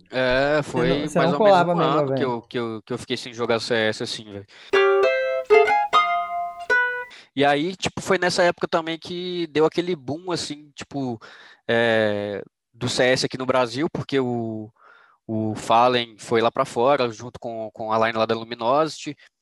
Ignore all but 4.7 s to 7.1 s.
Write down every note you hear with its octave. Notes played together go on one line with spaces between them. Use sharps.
G4 C#5 D6 F6
C5 E5
G#4 A4 F5
F5 F#5 G#5
F5 C6 D#6
B4